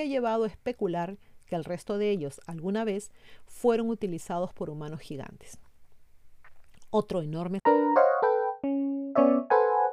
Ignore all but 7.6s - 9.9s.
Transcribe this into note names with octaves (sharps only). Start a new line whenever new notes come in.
D4 A#4 B4 A#5
C5 C#5 D#5 F5 F#5
A4 B4 G5
C#4
B3 C#4 C#5 D5 E5
A4 B4 C5 F#5 G#5